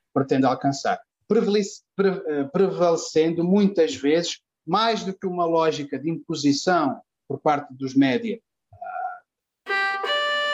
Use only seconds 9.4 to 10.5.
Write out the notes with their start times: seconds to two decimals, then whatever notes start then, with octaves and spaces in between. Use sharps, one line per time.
9.67 G4
10.05 D5